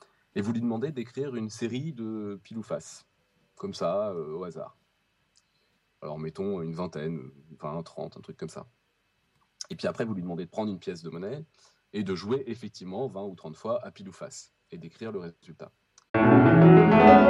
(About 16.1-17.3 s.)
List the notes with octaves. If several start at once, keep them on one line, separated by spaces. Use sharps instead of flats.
A2
B2
C#3
E3
F#3
G#3
A3
B3
C#4